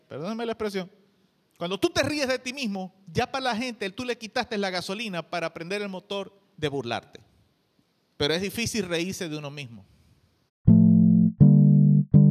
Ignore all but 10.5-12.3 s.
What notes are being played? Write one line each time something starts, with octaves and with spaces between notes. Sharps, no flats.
A2 F3 A3
D3 G3 A#3
D3 G3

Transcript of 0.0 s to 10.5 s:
Perdóname la expresión. Cuando tú te ríes de ti mismo, ya para la gente tú le quitaste la gasolina para prender el motor de burlarte. Pero es difícil reírse de uno mismo.